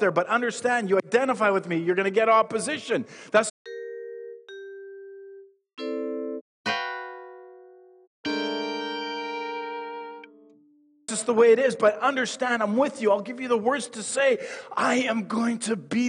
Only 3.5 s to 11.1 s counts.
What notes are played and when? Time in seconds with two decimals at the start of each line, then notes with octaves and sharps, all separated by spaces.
3.66 G4 A#4
4.49 G4
5.78 C4 E4 A4 C5 D5
6.66 F#4 B4 F5 G5
8.26 G#3 A3 D4 A#4 G5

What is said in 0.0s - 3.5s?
there, but understand you identify with me. You're going to get opposition. That's